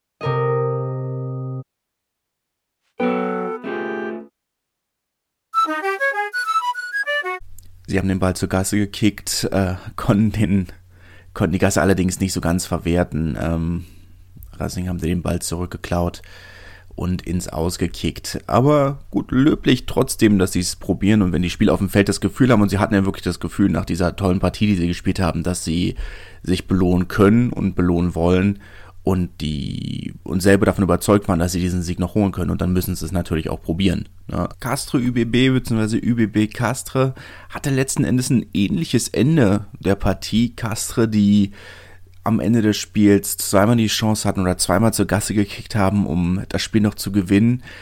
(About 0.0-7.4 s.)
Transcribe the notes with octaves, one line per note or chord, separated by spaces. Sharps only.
C3 A#4 D#5
F#3 B3 F#4 A4 G5
A3 C#4 F4 G4 G#4
E6
D#4
G4
C#5
G#4
F#6
E6
B5
F#6
G#6
D5
F#4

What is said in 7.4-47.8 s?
sie haben den Ball zur Gasse gekickt, äh, konnten, den, konnten die Gasse allerdings nicht so ganz verwerten. Ähm, Racing haben sie den Ball zurückgeklaut und ins Ausgekickt. Aber gut, löblich trotzdem, dass sie es probieren und wenn die Spieler auf dem Feld das Gefühl haben und sie hatten ja wirklich das Gefühl nach dieser tollen Partie, die sie gespielt haben, dass sie sich belohnen können und belohnen wollen und die und selber davon überzeugt waren, dass sie diesen Sieg noch holen können und dann müssen sie es natürlich auch probieren. Ja. Castre ÜBB bzw. ÜBB Castre hatte letzten Endes ein ähnliches Ende der Partie. Castre, die am Ende des Spiels zweimal die Chance hatten oder zweimal zur Gasse gekickt haben, um das Spiel noch zu gewinnen.